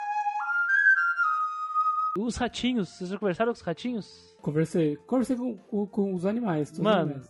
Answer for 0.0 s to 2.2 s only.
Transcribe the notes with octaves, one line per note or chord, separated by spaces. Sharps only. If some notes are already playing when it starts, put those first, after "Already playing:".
Already playing: G#5
F6
G6
G#6
G6
F6
F6
D#6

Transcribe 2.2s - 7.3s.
Os ratinhos, vocês já conversaram com os ratinhos? Conversei. Conversei com, com, com os animais. os Mano, animais.